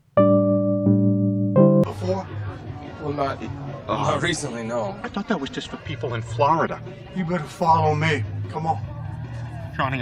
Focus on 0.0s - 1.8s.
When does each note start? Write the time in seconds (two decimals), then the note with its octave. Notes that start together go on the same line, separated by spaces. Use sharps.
0.17 A2 G3 D4 D5
0.86 A2 G3 D4
1.56 D3 G3 E4 C5